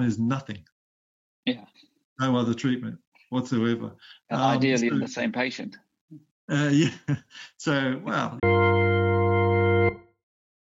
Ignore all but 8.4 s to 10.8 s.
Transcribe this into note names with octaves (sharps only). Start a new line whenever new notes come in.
G2 F4 A#4 C6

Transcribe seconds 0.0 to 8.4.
is nothing. Yeah. No other treatment whatsoever. Um, ideally, so, in the same patient. Uh, yeah. So, well,